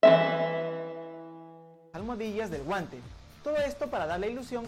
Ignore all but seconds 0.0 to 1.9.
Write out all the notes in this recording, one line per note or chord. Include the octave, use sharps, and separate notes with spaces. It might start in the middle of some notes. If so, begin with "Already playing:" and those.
E3 C#4 E5